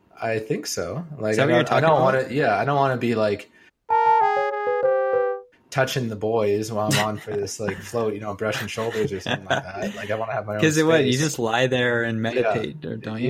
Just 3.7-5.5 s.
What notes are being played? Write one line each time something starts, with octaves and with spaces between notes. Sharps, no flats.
A#4 A5
A5
G#4 G5
C#5
G#4
B4
G4 C5
B4